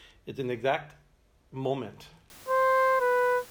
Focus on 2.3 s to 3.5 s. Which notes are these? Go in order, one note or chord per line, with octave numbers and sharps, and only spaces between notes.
C5
B4